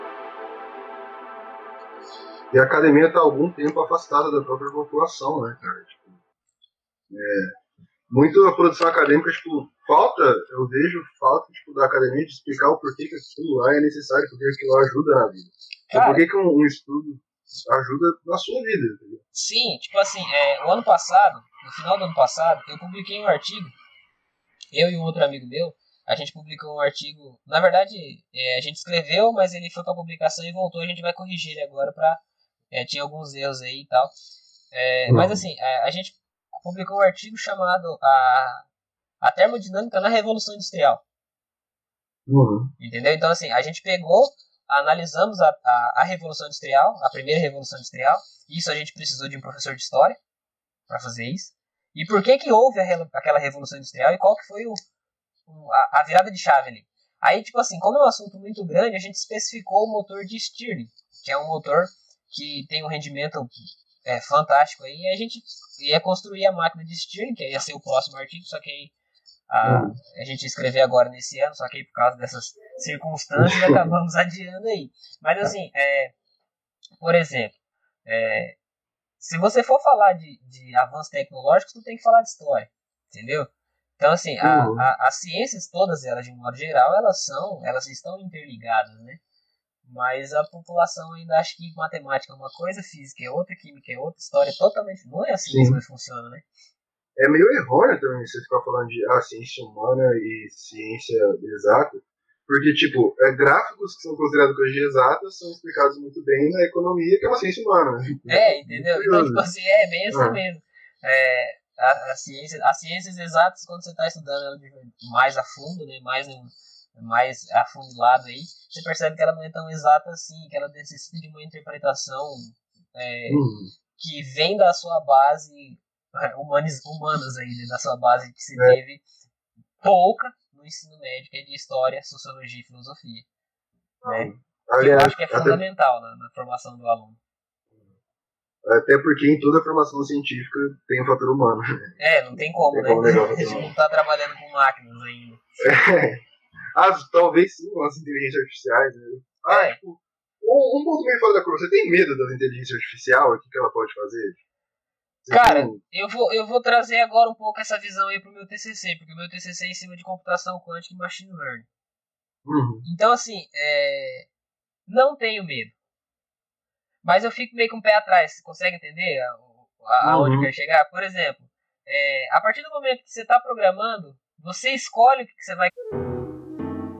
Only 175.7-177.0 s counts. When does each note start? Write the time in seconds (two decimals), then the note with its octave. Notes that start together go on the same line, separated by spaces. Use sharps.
175.77 B4
175.84 A4
175.91 F#1 E2 C3 E3 B3 G4
176.08 F#4
176.25 D#4
176.48 D#4
176.59 F#2 D#3 A3 C4 E4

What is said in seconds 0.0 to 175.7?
E a academia está há algum tempo afastada da própria população, né, cara? Tipo, é, muito a produção acadêmica, tipo, falta, eu vejo falta tipo, da academia de explicar o porquê que aquilo lá é necessário, porque aquilo ajuda na vida. Cara, por que, que um, um, estudo ajuda na sua vida? Entendeu? Sim, tipo assim, é, o ano passado, no final do ano passado, eu publiquei um artigo, eu e um outro amigo meu, a gente publicou um artigo, na verdade, é, a gente escreveu, mas ele foi para publicação e voltou, a gente vai corrigir ele agora para é, tinha alguns erros aí e tal. É, uhum. Mas assim, a, a, gente publicou um artigo chamado a, a termodinâmica na Revolução Industrial. Uhum. Entendeu? Então assim, a gente pegou analisamos a, a, a, Revolução Industrial, a primeira Revolução Industrial. Isso a gente precisou de um professor de história para fazer isso. E por que que houve a, aquela Revolução Industrial e qual que foi o, a, a, virada de chave ali. Aí, tipo assim, como é um assunto muito grande, a gente especificou o motor de Stirling, que é um motor que tem um rendimento é, fantástico aí. E a gente ia construir a máquina de Stirling, que ia ser o próximo artigo, só que aí a, uhum. a gente ia escrever agora nesse ano, só que aí por causa dessas circunstâncias acabamos adiando aí. Mas assim, é, por exemplo, é, se você for falar de, de avanços tecnológicos, tu tem que falar de história, entendeu? Então assim, a, uhum. a, as ciências todas elas de um modo geral, elas são, elas estão interligadas, né? Mas a população ainda acha que matemática é uma coisa, física é outra, química é outra, história é totalmente. Não é assim Sim. que funciona, né? É meio errôneo também você ficar falando de ah, ciência humana e ciência exata, porque, tipo, é, gráficos que são considerados coisas exatas são explicados muito bem na economia, que é uma ciência humana. Né? É, entendeu? Então, tipo assim, é bem assim ah. mesmo. É, a, a ciência, as ciências exatas, quando você está estudando ela mais a fundo, né, mais mais afunilado aí, você percebe que ela não é tão exata assim, que ela necessita de uma interpretação é, uhum. que vem da sua base é, humanis, humanas aí, né, da sua base que se é. teve pouca no ensino médio, que é de história, sociologia e filosofia. Né? Aliás, eu acho que é fundamental na, na formação do aluno. Até porque em toda formação científica tem o um fator humano. É, não tem como, tem né? Como a gente não está trabalhando com máquinas ainda. É. Ah, talvez sim, as inteligências artificiais. Né? Ah, é. tipo, um, um ponto meio fora da curva. Você tem medo da inteligência artificial? O que, que ela pode fazer? Você Cara, tem... eu, vou, eu vou trazer agora um pouco essa visão aí pro meu TCC, porque o meu TCC é em cima de computação quântica e machine learning. Uhum. Então, assim, é... não tenho medo. Mas eu fico meio com o pé atrás. Você consegue entender aonde uhum. quer chegar? Por exemplo, é, a partir do momento que você está programando, você escolhe o que você vai